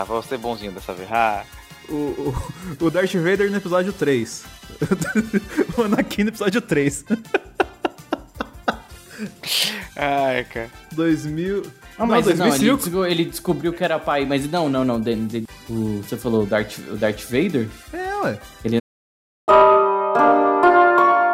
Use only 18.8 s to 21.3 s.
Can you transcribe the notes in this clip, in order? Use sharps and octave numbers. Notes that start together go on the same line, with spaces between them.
G3 D#5 A5
A#3 D4
F4
C#6